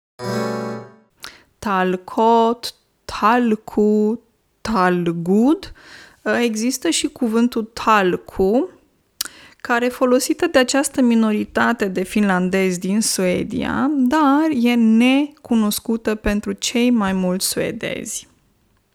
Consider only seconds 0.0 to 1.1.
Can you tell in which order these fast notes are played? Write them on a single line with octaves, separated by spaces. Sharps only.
B2 G3 A3 C#4